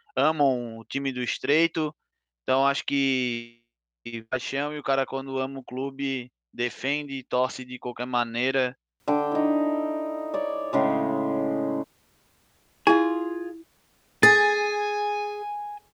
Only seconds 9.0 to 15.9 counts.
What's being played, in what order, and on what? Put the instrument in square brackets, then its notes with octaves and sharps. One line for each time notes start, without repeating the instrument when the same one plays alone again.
[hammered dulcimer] D3 G5
D#4 E4
C#5 D5
A2 C#3 G#3
[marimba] E4 [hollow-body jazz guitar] F4 G#4
[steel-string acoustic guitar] G#4 [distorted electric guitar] G#5 [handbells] A6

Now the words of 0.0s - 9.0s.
amam o time do Estreito, então acho que paixão e o cara quando ama o clube defende e torce de qualquer maneira,